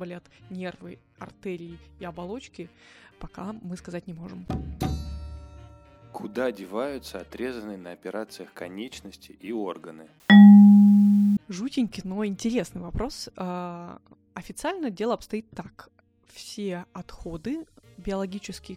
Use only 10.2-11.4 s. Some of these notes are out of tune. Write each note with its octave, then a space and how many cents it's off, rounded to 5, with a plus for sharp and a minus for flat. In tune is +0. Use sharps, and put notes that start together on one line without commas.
G#3 -35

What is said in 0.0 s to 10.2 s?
болят нервы, артерии и оболочки, пока мы сказать не можем. Куда деваются отрезанные на операциях конечности и органы?